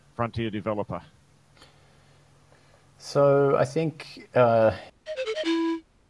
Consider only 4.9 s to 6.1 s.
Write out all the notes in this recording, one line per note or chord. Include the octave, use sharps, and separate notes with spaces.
D#5
C5
A4
D#5
E4